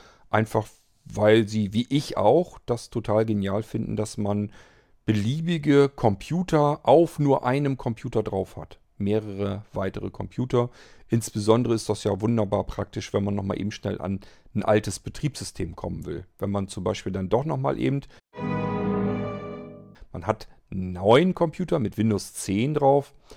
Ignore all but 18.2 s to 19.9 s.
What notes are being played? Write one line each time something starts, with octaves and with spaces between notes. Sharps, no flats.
A1 G2 D#3 G#3 B3 B4
D5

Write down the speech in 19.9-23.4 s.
man hat neuen Computer mit Windows 10 drauf,